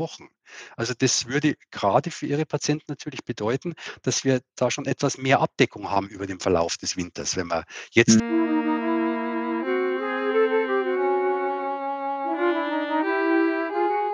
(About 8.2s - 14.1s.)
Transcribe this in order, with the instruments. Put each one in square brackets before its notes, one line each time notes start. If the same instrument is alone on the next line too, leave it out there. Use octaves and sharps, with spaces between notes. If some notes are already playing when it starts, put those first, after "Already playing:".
Already playing: [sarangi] A#3
[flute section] E4
D#4
D#4
E4
[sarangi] C4 [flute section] F#4
[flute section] G#4
A4
A4
G4
F#4
[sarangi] C#4
[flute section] E4
[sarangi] D4 [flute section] F4
[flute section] E4
D#4
D#4
[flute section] E4 [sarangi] G4
[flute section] F4 [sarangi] G#4
[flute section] F#4